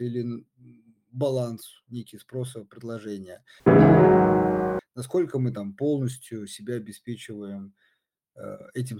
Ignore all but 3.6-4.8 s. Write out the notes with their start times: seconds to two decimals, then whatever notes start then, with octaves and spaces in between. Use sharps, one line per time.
3.66 G#2 C#3 E3
3.82 G#1
3.97 F#3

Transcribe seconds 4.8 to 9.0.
Насколько мы там полностью себя обеспечиваем этим